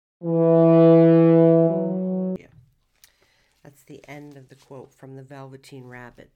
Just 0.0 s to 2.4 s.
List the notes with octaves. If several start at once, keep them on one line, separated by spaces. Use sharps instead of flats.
E3
F#3